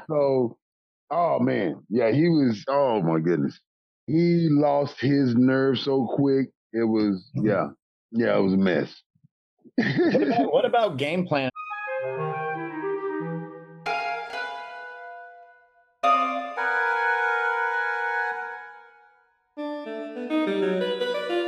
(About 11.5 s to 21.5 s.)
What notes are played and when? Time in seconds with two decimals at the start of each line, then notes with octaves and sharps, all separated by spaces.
11.56 D#6
11.71 G#5
11.87 C5
12.01 C3
12.17 D#3
12.32 G5
12.55 E4
12.69 D#4
12.83 G4
12.96 G4
13.08 D#4
13.21 E3
13.86 A#4 F5 G#5 F6
14.30 B4 F5
16.03 C4 D5 F5 D#6
16.57 A#4 B4 F#5 G#5
19.57 D4
19.86 A3
20.15 B3
20.30 D#4
20.46 G3
20.62 F#3
20.80 B4
21.00 B4
21.14 D5
21.29 F4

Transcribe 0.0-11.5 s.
So Oh man, yeah, he was. Oh my goodness, he lost his nerve so quick. It was yeah, yeah, it was a mess. what, about, what, about, game plan?